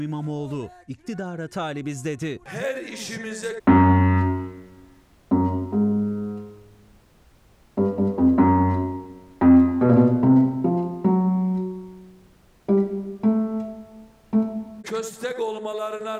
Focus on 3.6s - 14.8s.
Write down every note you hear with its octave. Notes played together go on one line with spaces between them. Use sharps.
F#2
F#2
G#2
G2
G2
F2
F#2
F2
B2
A#2
B2
C3
F3
F#3
G3
A3
A3